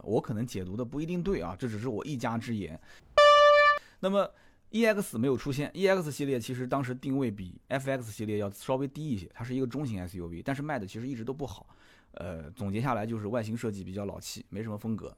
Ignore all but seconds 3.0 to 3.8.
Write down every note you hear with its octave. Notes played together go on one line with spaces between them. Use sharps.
D5